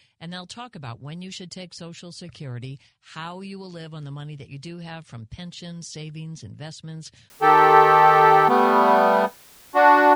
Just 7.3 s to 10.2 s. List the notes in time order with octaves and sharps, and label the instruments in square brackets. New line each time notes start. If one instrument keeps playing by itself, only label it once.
[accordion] D#3 G4 A4
G3 A3 B3
D4 F#4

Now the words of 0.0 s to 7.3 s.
and they'll talk about when you should take Social Security, how you will live on the money that you do have from pensions, savings, investments,